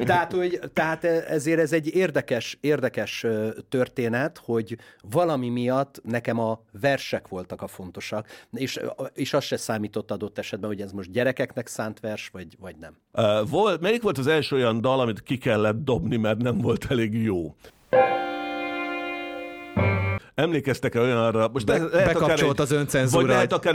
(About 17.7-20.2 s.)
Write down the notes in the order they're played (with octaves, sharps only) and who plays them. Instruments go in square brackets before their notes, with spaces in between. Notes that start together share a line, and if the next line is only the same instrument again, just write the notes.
[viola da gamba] D4 F4 [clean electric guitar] C5 C#5 G5
[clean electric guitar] G2 C#5 [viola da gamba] G3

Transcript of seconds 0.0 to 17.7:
Tehát, hogy, tehát ezért ez egy érdekes, érdekes történet, hogy valami miatt nekem a versek voltak a fontosak, és, és az se számított adott esetben, hogy ez most gyerekeknek szánt vers, vagy, vagy nem. Uh, volt, melyik volt az első olyan dal, amit ki kellett dobni, mert nem volt elég jó?